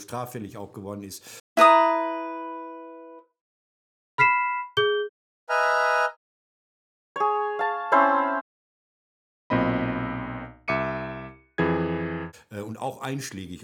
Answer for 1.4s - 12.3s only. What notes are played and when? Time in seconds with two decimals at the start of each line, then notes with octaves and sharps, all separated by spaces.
1.57 E4 B4 A#5 D#6
4.18 B5 F6 B6 C7 E7
4.77 G#4 G6 G7
5.49 B4 D#5 E5 G#5 A#5 F6
7.16 G#4 C#5
7.59 F5 A5
7.92 C4 C#4 E4 C5
9.50 B1 A#2 C4 D#5 B5
10.68 C2 E5 D6 C#7 D#7
11.58 F2 E3 G#4 G#6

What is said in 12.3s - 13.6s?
äh, und auch einschlägig.